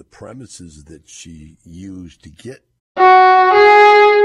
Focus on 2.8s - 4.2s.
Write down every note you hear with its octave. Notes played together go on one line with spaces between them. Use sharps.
F#4
G#4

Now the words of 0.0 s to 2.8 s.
premises that she used to get